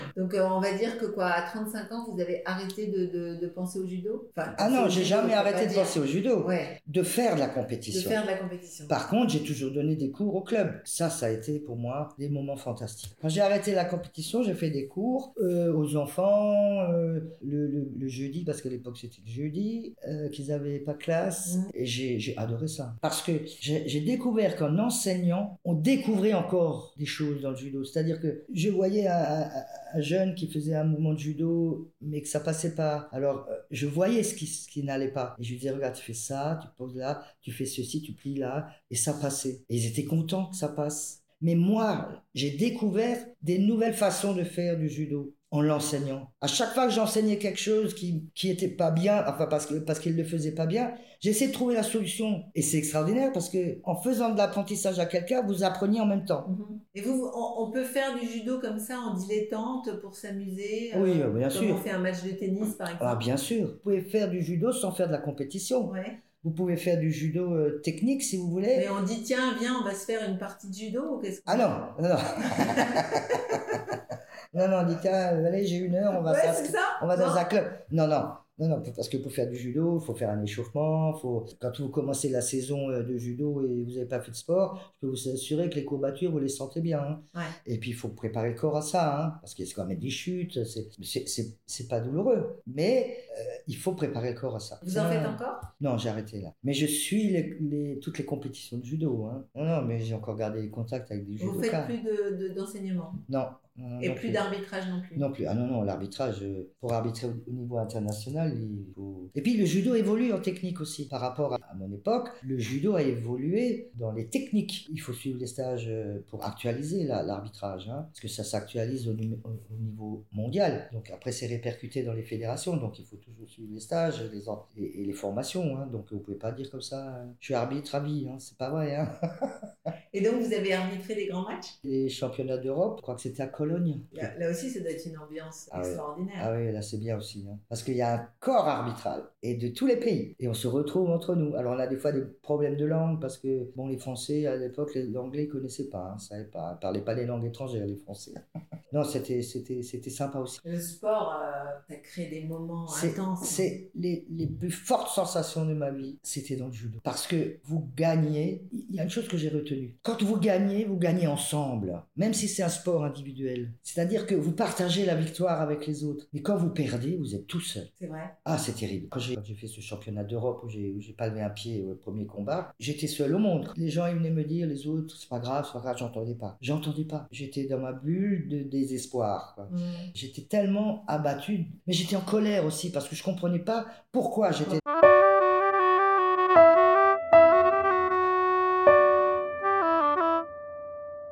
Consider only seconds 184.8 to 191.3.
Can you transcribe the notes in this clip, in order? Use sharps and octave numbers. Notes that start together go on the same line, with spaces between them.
D4
E4
F#4 D5
G4
F#4
G4
G4
F#4
G4
F#4
F#4
F#4
E4 E5
F#4
G4
E4 E5
F#4
F#4
G4
G4
F#4
F#4
D5
G4
E4
D4
F#4
E4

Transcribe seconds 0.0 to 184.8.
Donc euh, on va dire que quoi, à 35 ans, vous avez arrêté de, de, de penser au judo? Enfin, Ah non, j'ai jamais arrêté de penser au judo. Ouais, De faire de la de compétition. faire de la compétition. Par contre, j'ai toujours donné des cours au club. Ça, ça a été pour moi des moments fantastiques. Quand j'ai arrêté la compétition, j'ai fait des cours euh, aux enfants euh, le, le, le jeudi, parce qu'à l'époque c'était le jeudi, euh, qu'ils avaient pas classe. Mhm. Et j'ai adoré ça. Parce que j'ai découvert qu'en enseignant, on découvrait encore des choses dans le judo. C'est-à-dire que je voyais un, un- un jeune qui faisait un mouvement de judo, mais que ça passait pas. Alors, je voyais ce qui, ce qui n'allait pas. Et je lui disais, regarde, tu fais ça, tu poses là, tu fais ceci, tu plies là, et ça passait. Et ils étaient contents que ça passe. Mais moi, j'ai découvert des nouvelles façons de faire du judo en l'enseignant. À chaque fois que j'enseignais quelque chose qui qui était pas bien, enfin parce que parce qu'il le faisait pas bien, j'essayais de trouver la solution. Et c'est extraordinaire parce que en faisant de l'apprentissage à quelqu'un, vous apprenez en même temps. Mhm. Et vous, on, on peut faire du judo comme ça en dilettante pour s'amuser euh, Oui, euh, bien comme sûr. on fait un match de tennis par exemple? Ah bien sûr, vous pouvez faire du judo sans faire de la compétition. Ouais. Vous pouvez faire du judo euh, technique si vous voulez. Mais on dit tiens, viens, on va se faire une partie de judo ou qu'est-ce que Ah non, non, non. non, non, dites, ah, allez, j'ai une heure, on va Ouais, ça. On va dans Non un club. Non, non. Non, non, parce que pour faire du judo, il faut faire un échauffement. Faut... Quand vous commencez la saison euh, de judo et vous n'avez pas fait de sport, je peux vous assurer que les courbatures, vous les sentez bien. hein. Ouais. Et puis, il faut préparer le corps à ça, hein, parce qu'il y a quand même des chutes. C'est, pas douloureux. Mais euh, il faut préparer le corps à ça. Vous en faites encore? Non, j'ai arrêté là. Mais je suis les, les- toutes les compétitions de judo. Hein. Non, non, mais j'ai encore gardé les contacts avec des Vous judokas. faites plus de- de- d'enseignement Non. Non, et non plus d'arbitrage non plus. non plus. Ah non, non, l'arbitrage, euh, pour arbitrer au, au niveau international, il faut... Et puis le judo évolue en technique aussi. Par rapport à, à mon époque, le judo a évolué dans les techniques. Il faut suivre les stages euh, pour actualiser la- l'arbitrage, hein, parce que ça s'actualise au, numé- au- au niveau mondial. Donc après, c'est répercuté dans les fédérations, donc il faut toujours suivre les stages les et, et les formations. Hein, donc vous pouvez pas dire comme ça, euh, je suis arbitre à vie, hein, c'est pas vrai. Hein. Et donc vous avez arbitré des grands matchs? Les championnats d'Europe, je crois que c'était à Cologne. là, là aussi, ça doit être une ambiance Ah extraordinaire. Ah oui, là c'est bien aussi. hein. Parce qu'il y a un corps arbitral. Et de tous les pays. Et on se retrouve entre nous. Alors on a des fois des problèmes de langue parce que bon les Français à l'époque l'anglais ils connaissaient pas, hein, savaient pas, parlaient pas des langues étrangères les Français. non c'était c'était c'était sympa aussi. Le sport, euh, t'as créé des moments intenses. C'est les, les plus fortes sensations de ma vie, c'était dans le judo. Parce que vous gagnez, il y a une chose que j'ai retenue. Quand vous gagnez, vous gagnez ensemble, même si c'est un sport individuel. C'est-à-dire que vous partagez la victoire avec les autres. Mais quand vous perdez, vous êtes tout seul. C'est vrai. Ah, c'est terrible. Quand j'ai quand j'ai fait ce championnat d'Europe où j'ai pas levé un pied au premier combat, j'étais seul au monde. Les gens ils venaient me dire, les autres, c'est pas grave, c'est pas grave, j'entendais pas. J'entendais pas. J'étais dans ma bulle de désespoir. Mm. J'étais tellement abattu, mais j'étais en colère aussi parce que je comprenais pas pourquoi j'étais